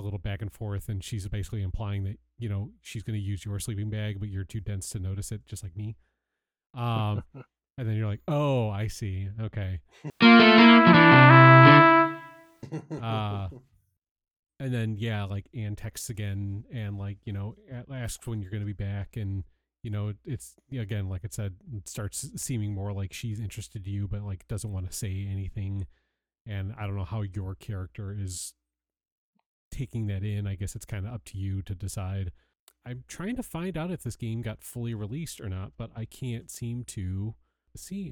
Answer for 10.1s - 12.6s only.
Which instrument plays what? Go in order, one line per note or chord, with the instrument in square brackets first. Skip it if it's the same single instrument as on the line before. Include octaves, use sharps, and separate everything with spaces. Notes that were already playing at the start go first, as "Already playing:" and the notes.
[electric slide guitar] A#3 [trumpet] F4
[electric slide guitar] A3
[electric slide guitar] A#3 [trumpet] E4
[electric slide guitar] F3
[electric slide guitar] E3 [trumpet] D4
[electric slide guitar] C3
[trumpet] E4
[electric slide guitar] D3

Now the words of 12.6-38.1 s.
Uh and then yeah like anne texts again and like you know asks when you're going to be back and you know it's again like I said it starts seeming more like she's interested in you but like doesn't want to say anything. And i don't know how your character is taking that in. I guess it's kind of up to you to decide. I'm trying to find out if this game got fully released or not but i can't seem to see